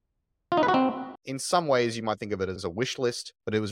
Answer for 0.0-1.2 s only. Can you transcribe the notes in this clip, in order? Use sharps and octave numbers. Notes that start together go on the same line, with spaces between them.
F4
D#4
B4
F#4
C4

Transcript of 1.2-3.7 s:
In some ways, you might think of it as a wish list, but it was